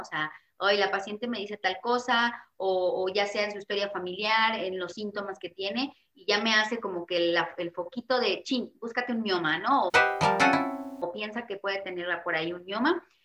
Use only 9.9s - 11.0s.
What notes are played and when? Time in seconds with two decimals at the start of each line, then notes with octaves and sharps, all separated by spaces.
9.94 G4 B4 C5 D#5 E5 F#5
10.21 F3 G3 A#4 A5
10.40 C4 C#4 F4 A4 F#5 G#5
10.53 E4